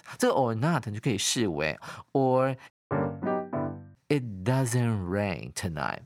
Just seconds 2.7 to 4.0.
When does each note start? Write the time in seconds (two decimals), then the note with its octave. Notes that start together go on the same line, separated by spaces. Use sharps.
2.91 G2 D3 G3 A#3 C#4
3.22 F#3 B3 D#4 G4
3.53 G2 D3 G3 B3 E4